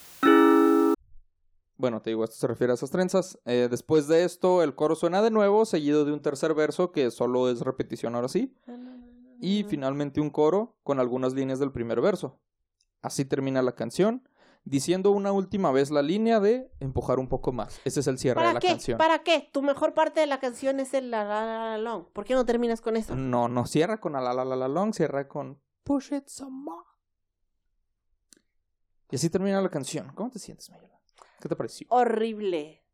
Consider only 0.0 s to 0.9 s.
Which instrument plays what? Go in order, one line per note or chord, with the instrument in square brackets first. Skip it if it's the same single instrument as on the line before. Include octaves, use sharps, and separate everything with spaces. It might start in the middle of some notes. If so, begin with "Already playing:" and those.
[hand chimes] C#4 E4 G#4 E6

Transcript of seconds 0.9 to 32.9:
bueno, te digo, esto se refiere a esas trenzas. Eh, después de esto, el coro suena de nuevo, seguido de un tercer verso que solo es repetición ahora sí, y finalmente un coro con algunas líneas del primer verso. Así termina la canción, diciendo una última vez la línea de empujar un poco más. Ese es el cierre de ¿Para la qué? canción. ¿Para qué? Tu mejor parte de la canción es el la la la la long. ¿Por qué no terminas con eso? No, no cierra con la la la la la long, cierra con push it some more. Y así termina la canción. ¿Cómo te sientes, Mayela? ¿Qué te pareció? Horrible.